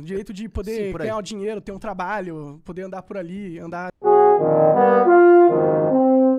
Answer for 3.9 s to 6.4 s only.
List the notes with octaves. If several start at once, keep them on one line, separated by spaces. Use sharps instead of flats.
B2 F#3 F#4 G#4
F2 A#2 D3 D#3
G3 A#3 B3
F4
F#1 F2 G#2 D#3
C4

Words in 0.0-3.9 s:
direito de poder Sim, ganhar o dinheiro, ter um trabalho, poder andar por ali, andar